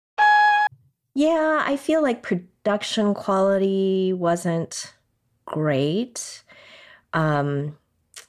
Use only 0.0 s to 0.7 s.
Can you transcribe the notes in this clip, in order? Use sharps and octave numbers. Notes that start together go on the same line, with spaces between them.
G#5